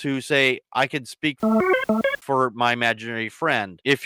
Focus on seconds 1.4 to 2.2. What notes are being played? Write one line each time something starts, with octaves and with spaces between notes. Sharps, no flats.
A3
F#4
C5
A3
C#5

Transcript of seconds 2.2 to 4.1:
for my imaginary friend. If